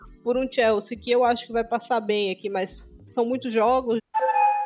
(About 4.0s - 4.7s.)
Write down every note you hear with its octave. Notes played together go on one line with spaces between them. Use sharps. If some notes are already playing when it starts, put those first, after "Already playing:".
A5
C5
A5
G#5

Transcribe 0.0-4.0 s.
por um Chelsea que eu acho que vai passar bem aqui, mas são muitos jogos,